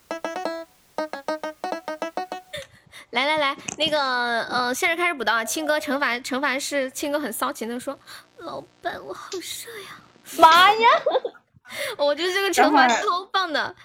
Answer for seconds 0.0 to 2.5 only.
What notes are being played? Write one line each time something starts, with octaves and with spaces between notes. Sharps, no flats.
E4
E4
F#4
E4
D#4
C#4
D#4
D#4
F#4
E4
D#4
E4
F#4
F#4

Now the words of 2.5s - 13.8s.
来来来，那个呃，现在开始补刀啊。青哥惩罚惩罚是青哥很骚情的说：“老板，我好热呀！”妈呀！我觉得这个惩罚超棒的。